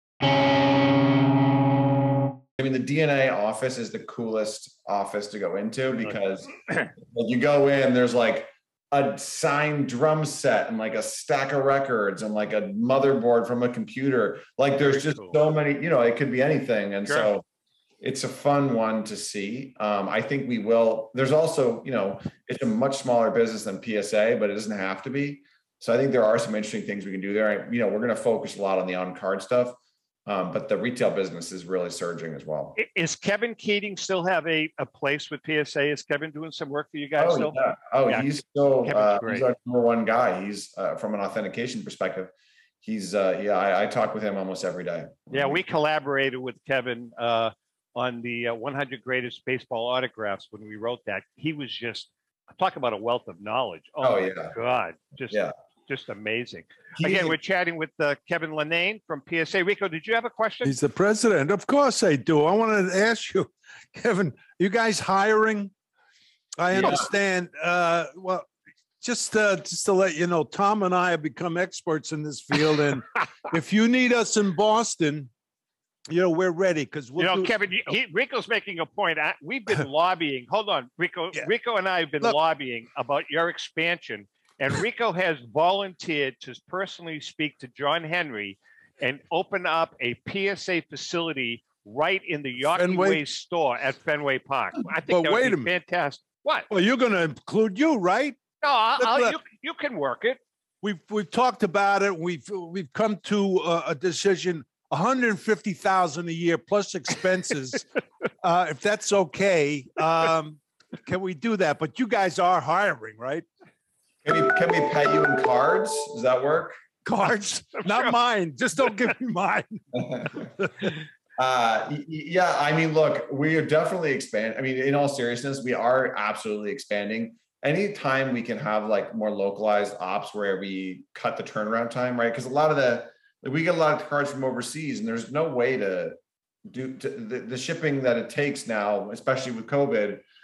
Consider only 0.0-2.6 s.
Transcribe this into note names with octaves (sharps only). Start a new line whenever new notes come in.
C3 C#4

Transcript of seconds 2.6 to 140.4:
I mean, the DNA office is the coolest office to go into because like, you go in, there's like a signed drum set and like a stack of records and like a motherboard from a computer. Like there's just so many, you know, it could be anything. And Sure. so it's a fun one to see. Um, I think we will. There's also, you know, it's a much smaller business than PSA, but it doesn't have to be. So I think there are some interesting things we can do there. You know, we're going to focus a lot on the on card stuff, um, but the retail business is really surging as well. Is Kevin Keating still have a, a place with PSA? Is Kevin doing some work for you guys Oh, still? yeah. oh Yeah. he's still uh, he's our number one guy. He's uh, from an authentication perspective. He's uh, yeah, I, I talk with him almost every day. Yeah, we collaborated with Kevin uh, on the uh, 100 greatest baseball autographs when we wrote that. He was just talk about a wealth of knowledge. Oh, Oh, yeah. God, just Yeah. Just amazing. He- Again, we're chatting with uh, Kevin Lenane from PSA. Rico, did you have a question? He's the president. Of course I do. I wanted to ask you, Kevin, you guys hiring? I Yeah. understand. Uh, well, just uh, just to let you know, Tom and I have become experts in this field, and if you need us in Boston, you know we're ready because we'll you know, do- Kevin, you- he, Rico's making a point. I, we've been lobbying. Hold on, Rico. Rico and I have been Look. lobbying about your expansion, and Rico has volunteered to personally speak to John Henry and open up a PSA facility right in the Yawkey Fenway? Way store at Fenway Park. I think But that would wait be a minute. fantastic. What? Well, you're going to include you, right? No, I'll, I'll- you, you can work it. We've we've talked about it. We've we've come to uh, a decision: one hundred fifty thousand a year plus expenses. uh, if that's okay, um, can we do that? But you guys are hiring, right? Can we can we pay you in cards? Does that work? Cards, not mine. Just don't give me mine. Uh, y- y- yeah, I mean, look, we are definitely expanding. I mean, in all seriousness, we are absolutely expanding. Anytime we can have like more localized ops where we cut the turnaround time, right? Because a lot of the we get a lot of cards from overseas, and there's no way to do to, the, the shipping that it takes now, especially with COVID,